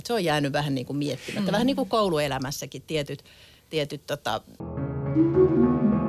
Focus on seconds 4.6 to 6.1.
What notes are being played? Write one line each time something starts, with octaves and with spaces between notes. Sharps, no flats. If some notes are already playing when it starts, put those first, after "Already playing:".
Already playing: E1 D#2 E3
C#3
C#3
D#4
E4
D#2 F#4
E4
A#3
D#2 B3
G#3
E3